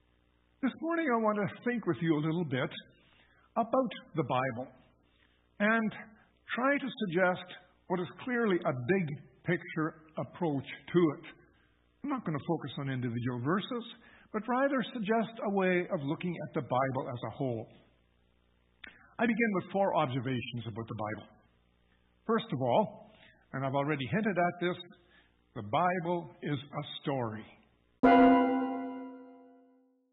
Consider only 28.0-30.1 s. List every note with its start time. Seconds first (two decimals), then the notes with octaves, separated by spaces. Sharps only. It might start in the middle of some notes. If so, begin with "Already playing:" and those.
28.03 C4 B4 F5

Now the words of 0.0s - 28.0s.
This morning I want to think with you a little bit about the Bible and try to suggest what is clearly a big picture approach to it. I'm not going to focus on individual verses, but rather suggest a way of looking at the Bible as a whole. I begin with four observations about the Bible. First of all, and I've already hinted at this, the Bible is a story.